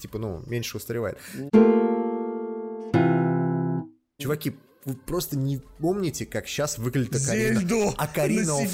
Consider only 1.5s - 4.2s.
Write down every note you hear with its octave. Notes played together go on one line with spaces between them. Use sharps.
A3 A#3 F4 G4 A4
C3 E3 F4